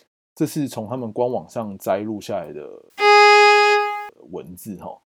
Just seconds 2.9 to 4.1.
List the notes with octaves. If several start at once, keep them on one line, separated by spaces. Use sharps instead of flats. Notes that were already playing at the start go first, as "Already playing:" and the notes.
G#4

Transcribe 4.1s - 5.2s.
文字哈。